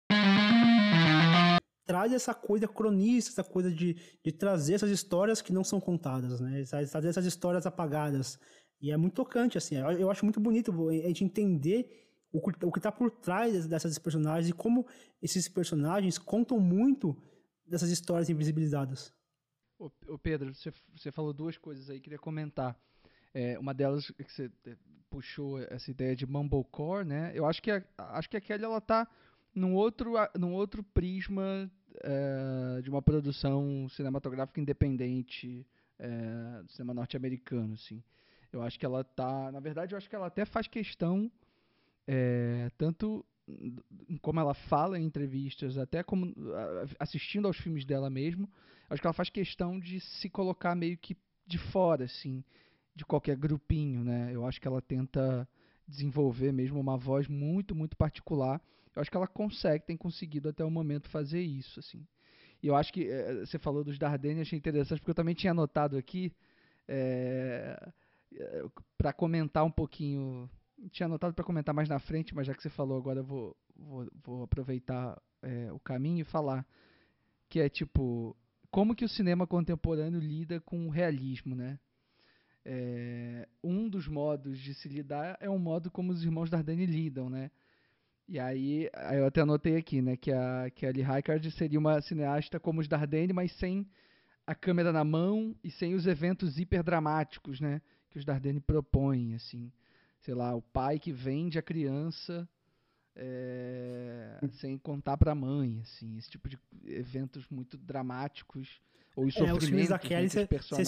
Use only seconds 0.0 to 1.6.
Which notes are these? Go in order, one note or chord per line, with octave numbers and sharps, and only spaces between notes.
G#3
G3
G#3
A#3
A#3
G#3
E3
D#3
E3
F3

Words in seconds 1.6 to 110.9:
traz essa coisa cronista, essa coisa de, de trazer essas histórias que não são contadas, né? Trazer essas histórias apagadas. E é muito tocante, assim. Eu acho muito bonito a gente entender o, o que está por trás dessas personagens e como esses personagens contam muito dessas histórias invisibilizadas. Ô, Pedro, você, você falou duas coisas aí, queria comentar. É, uma delas que você é, puxou essa ideia de mumblecore, né? Eu acho que a, acho que a Kelly ela tá num outro, num outro prisma é, de uma produção cinematográfica independente é, do cinema norte-americano, assim. Eu acho que ela tá, na verdade, eu acho que ela até faz questão é, tanto como ela fala em entrevistas, até como assistindo aos filmes dela mesmo, acho que ela faz questão de se colocar meio que de fora, assim, de qualquer grupinho, né? Eu acho que ela tenta desenvolver mesmo uma voz muito, muito particular. Eu acho que ela consegue, tem conseguido até o momento fazer isso, assim. E eu acho que é, você falou dos Dardenne, achei interessante, porque eu também tinha anotado aqui é, é para comentar um pouquinho. Tinha anotado para comentar mais na frente, mas já que você falou agora, eu vou, vou, vou aproveitar o caminho e falar. Que é tipo, como que o cinema contemporâneo lida com o realismo, né? É, um dos modos de se lidar é um modo como os irmãos Dardenne lidam, né? E aí, eu até anotei aqui, né, que a Kelly Reichardt seria uma cineasta como os Dardenne, mas sem a câmera na mão e sem os eventos hiperdramáticos, né, que os Dardenne propõem, assim. Sei lá, o pai que vende a criança é, sem contar para a mãe, assim, esse tipo de eventos muito dramáticos ou os é, os filmes da Kelly, você personagens...